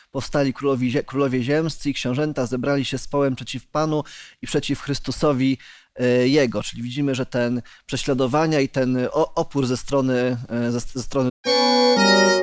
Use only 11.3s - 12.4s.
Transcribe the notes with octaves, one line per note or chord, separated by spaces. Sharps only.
B3 C#4 D4 B4 C#5 G5 C#6
F#2 G3 A#4 D#5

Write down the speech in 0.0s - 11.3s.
Powstali królowi, królowie ziemscy i książęta zebrali się z połem przeciw Panu i przeciw Chrystusowi E, jego, czyli widzimy, że ten prześladowania i ten opór ze strony, e, ze, strony